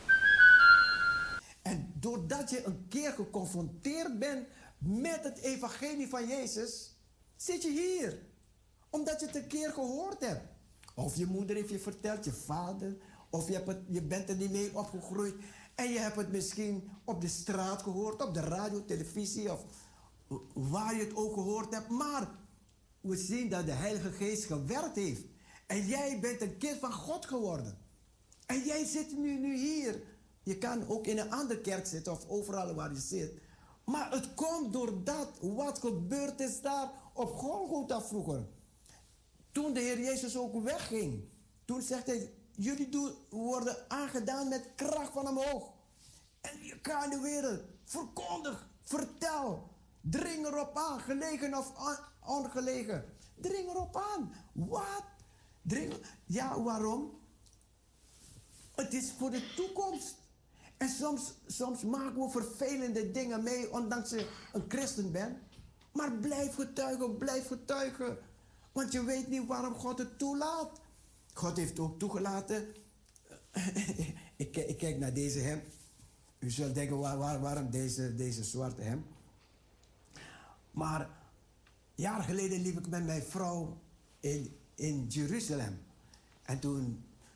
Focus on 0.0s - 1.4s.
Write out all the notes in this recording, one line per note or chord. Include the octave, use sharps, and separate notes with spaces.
G6
G#6
F#6
F6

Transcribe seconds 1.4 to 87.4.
En doordat je een keer geconfronteerd bent met het evangelie van Jezus, zit je hier. Omdat je het een keer gehoord hebt. Of je moeder heeft je verteld, je vader. Of je, hebt je bent er niet mee opgegroeid. En je hebt het misschien op de straat gehoord, op de radio, televisie of waar je het ook gehoord hebt. Maar we zien dat de Heilige Geest gewerkt heeft. En jij bent een kind van God geworden. En jij zit nu, nu hier. Je kan ook in een andere kerk zitten of overal waar je zit. Maar het komt doordat wat gebeurd is daar op Golgotha vroeger. Toen de Heer Jezus ook wegging, toen zegt hij: Jullie worden aangedaan met kracht van omhoog. En je kan de wereld verkondig, vertel, dring erop aan, gelegen of ongelegen. Dring erop aan. Wat? Dring. Ja, waarom? Het is voor de toekomst. En soms, soms maken we vervelende dingen mee, ondanks je een christen bent. Maar blijf getuigen, blijf getuigen. Want je weet niet waarom God het toelaat. God heeft ook toegelaten. ik, ik, kijk naar deze hem. U zult denken, waar, waar, waarom deze, deze zwarte hem? Maar jaren geleden liep ik met mijn vrouw in in Jeruzalem. En toen